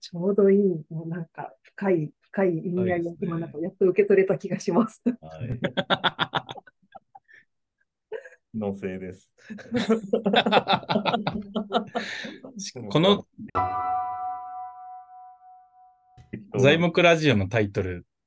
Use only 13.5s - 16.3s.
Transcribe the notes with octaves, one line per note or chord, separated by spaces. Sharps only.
F#5 B5 D6 E6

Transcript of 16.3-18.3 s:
材木ラジオのタイトル、